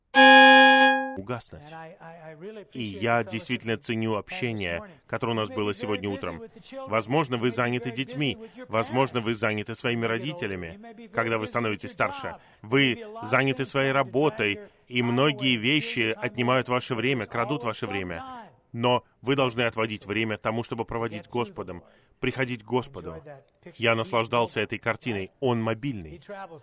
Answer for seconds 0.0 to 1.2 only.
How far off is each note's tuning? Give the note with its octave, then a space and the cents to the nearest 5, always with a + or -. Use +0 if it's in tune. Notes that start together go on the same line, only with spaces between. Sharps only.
C4 +0 G#5 -10